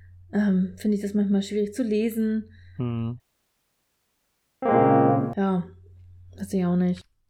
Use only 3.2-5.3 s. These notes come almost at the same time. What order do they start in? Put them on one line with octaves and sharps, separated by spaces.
C4 A#3 G#3 A#2 C#3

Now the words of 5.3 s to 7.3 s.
Ja, Weiß ich auch nicht.